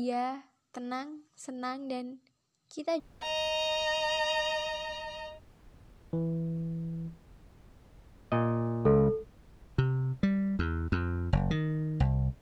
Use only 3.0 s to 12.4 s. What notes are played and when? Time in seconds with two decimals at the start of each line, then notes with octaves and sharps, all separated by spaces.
3.22 D#5 A#5
6.13 E3
8.32 A#2 D#5
8.85 C#2 A4
9.78 C3
10.23 G3
10.59 E2
10.92 F2
11.33 F#1
11.51 D#3
12.00 C2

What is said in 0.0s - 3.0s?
dia tenang, senang, dan kita